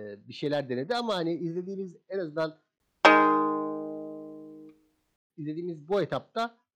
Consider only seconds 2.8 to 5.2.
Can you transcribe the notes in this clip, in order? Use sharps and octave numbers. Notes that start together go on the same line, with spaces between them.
D#3 G#3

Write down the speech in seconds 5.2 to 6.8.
izlediğimiz bu etapta